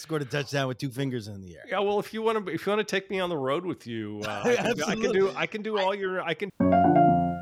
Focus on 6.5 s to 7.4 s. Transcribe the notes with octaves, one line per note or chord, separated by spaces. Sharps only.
F#2 C#5
F5
D3 F3 F#5
F5
F2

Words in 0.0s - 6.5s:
scored a touchdown with two fingers in the air. Yeah, well, if you want to, if you want to take me on the road with you, uh, I, can, I, can, do, I can do all your, I can